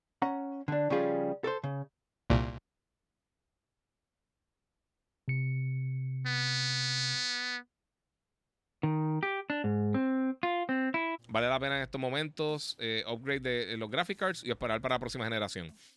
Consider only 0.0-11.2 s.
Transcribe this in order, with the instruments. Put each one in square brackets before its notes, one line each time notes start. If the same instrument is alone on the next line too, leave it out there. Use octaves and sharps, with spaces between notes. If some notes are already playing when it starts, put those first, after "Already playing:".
[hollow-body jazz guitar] C#4 F#5 A#5
D3 D4
C#3 F3 G3 C#4 F4 G#4
A4 A#4 C5
C#3
[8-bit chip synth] C2 A#2
[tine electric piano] C3 C#7
[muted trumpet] B3
[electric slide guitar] D#3
G4
D4
G#2
C4
F4
C4
E4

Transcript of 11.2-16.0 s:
Vale la pena en estos momentos upgrade de los graphic cards y esperar para la próxima generación.